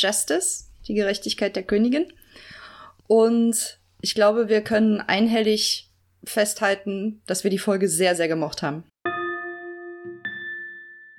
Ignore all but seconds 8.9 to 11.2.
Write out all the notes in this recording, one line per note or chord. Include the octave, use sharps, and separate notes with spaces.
F4 D#6 A6
A6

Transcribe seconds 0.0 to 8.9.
Justice, die Gerechtigkeit der Königin. Und ich glaube, wir können einhellig festhalten, dass wir die Folge sehr, sehr gemocht haben.